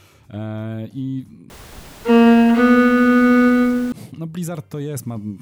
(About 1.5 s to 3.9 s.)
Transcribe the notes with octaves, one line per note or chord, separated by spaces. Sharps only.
A#3
B3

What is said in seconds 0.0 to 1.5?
e, i